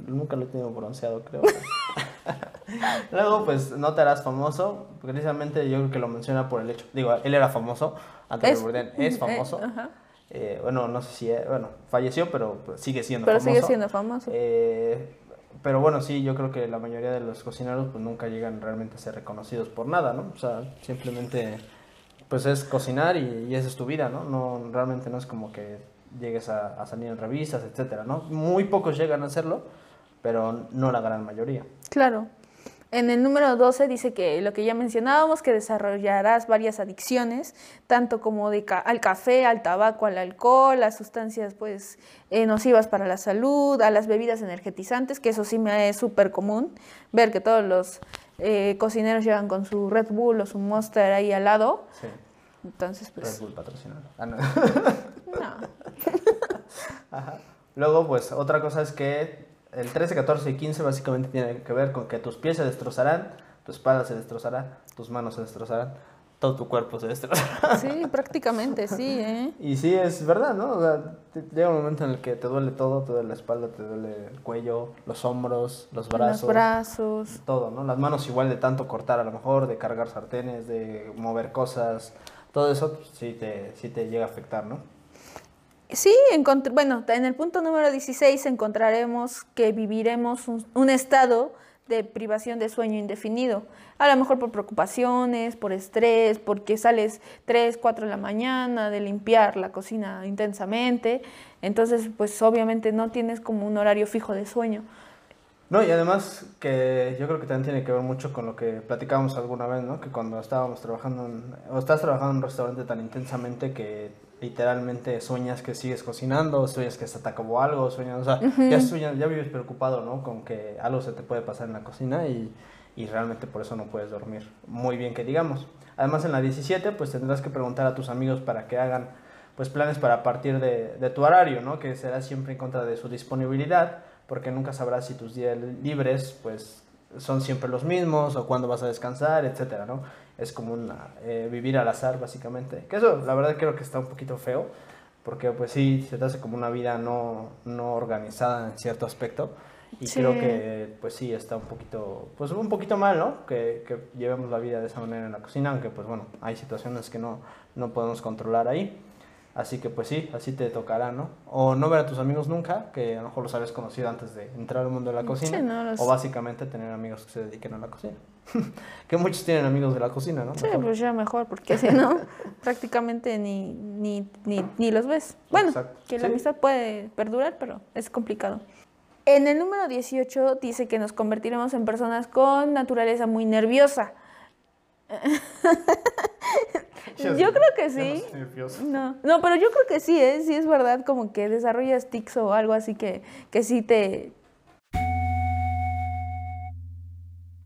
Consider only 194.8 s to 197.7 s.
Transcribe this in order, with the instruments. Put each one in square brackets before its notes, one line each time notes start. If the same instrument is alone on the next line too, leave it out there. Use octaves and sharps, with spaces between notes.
[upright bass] F2 B3 [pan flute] F#5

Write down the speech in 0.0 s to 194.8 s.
Nunca lo he tenido bronceado, creo. Luego, pues no te harás famoso. Precisamente yo creo que lo menciona por el hecho. Digo, él era famoso. Antonio Es- Bourdain es eh, famoso. ajá. Eh, bueno, no sé si. eh, bueno, falleció, pero pues, sigue siendo Pero famoso. sigue siendo famoso. Eh, pero bueno, sí, yo creo que la mayoría de los cocineros pues nunca llegan realmente a ser reconocidos por nada, ¿no? O sea, simplemente pues es cocinar y, y esa es tu vida, ¿no? No, realmente no es como que llegues a, salir en revistas, etcétera, ¿no? Muy pocos llegan a hacerlo, pero no la gran mayoría. Claro. En el número 12 dice que lo que ya mencionábamos, que desarrollarás varias adicciones, tanto como de ca- al café, al tabaco, al alcohol, a sustancias pues eh, nocivas para la salud, a las bebidas energetizantes, que eso sí me es súper común, ver que todos los eh, cocineros llevan con su Red Bull o su Monster ahí al lado. Sí, Entonces, Red pues, Bull patrocinado. Ah, no. no. Ajá. Luego, pues otra cosa es que el 13, 14 y 15 básicamente tiene que ver con que tus pies se destrozarán, tu espalda se destrozará, tus manos se destrozarán, todo tu cuerpo se destrozará. Sí, prácticamente sí, ¿eh? Y sí, es verdad, ¿no? O sea, te- llega un momento en el que te duele todo, te duele la espalda, te duele el cuello, los hombros, los brazos. Los brazos. Todo, ¿no? Las manos igual de tanto cortar a lo mejor, de cargar sartenes, de mover cosas, todo eso pues, sí, te, sí te llega a afectar, ¿no? Sí, bueno, en el punto número 16 encontraremos que viviremos un, un estado de privación de sueño indefinido. A lo mejor por preocupaciones, por estrés, porque sales 3, 4 de la mañana de limpiar la cocina intensamente. Entonces, pues obviamente no tienes como un horario fijo de sueño. No, y además que yo creo que también tiene que ver mucho con lo que platicábamos alguna vez, ¿no? Que cuando estábamos trabajando en, o estás trabajando en un restaurante tan intensamente que literalmente sueñas que sigues cocinando, sueñas que se te acabó algo, sueñas, o sea, ya sueñas, ya vives preocupado, ¿no? Con que algo se te puede pasar en la cocina y, y realmente por eso no puedes dormir muy bien que digamos. Además en la 17 pues tendrás que preguntar a tus amigos para que hagan pues planes para partir de, de tu horario, ¿no? Que será siempre en contra de su disponibilidad, porque nunca sabrás si tus días libres, pues, son siempre los mismos, o cuándo vas a descansar, etcétera, ¿no? Es como una, eh, vivir al azar, básicamente. Que eso, la verdad, creo que está un poquito feo, porque, pues, sí, se te hace como una vida no, no organizada en cierto aspecto, y Sí. creo que, pues, sí, está un poquito, pues, un poquito mal, ¿no? Que, que llevemos la vida de esa manera en la cocina, aunque, pues, bueno, hay situaciones que no, no podemos controlar ahí. Así que pues sí, así te tocará, ¿no? O no ver a tus amigos nunca, que a lo mejor los habías conocido antes de entrar al mundo de la cocina. Sí, no, los- O básicamente tener amigos que se dediquen a la cocina. que muchos tienen amigos de la cocina, ¿no? Sí, Mejor. pues ya mejor, porque si no, prácticamente ni, ni, ni, ni los ves. Bueno, Exacto. que la Sí. amistad puede perdurar, pero es complicado. En el número 18 dice que nos convertiremos en personas con naturaleza muy nerviosa. Yo creo que sí. No, no, pero yo creo que sí, ¿eh? sí es verdad, como que desarrollas tics o algo así que, que sí te...